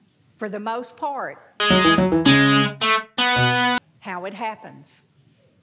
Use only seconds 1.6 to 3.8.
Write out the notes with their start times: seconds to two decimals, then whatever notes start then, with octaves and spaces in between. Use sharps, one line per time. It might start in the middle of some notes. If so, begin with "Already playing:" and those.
Already playing: G#3
1.70 F#3
1.84 E3
1.98 F#3
2.12 E3
2.26 C#3 G#3
2.81 A3
3.18 B3
3.36 B2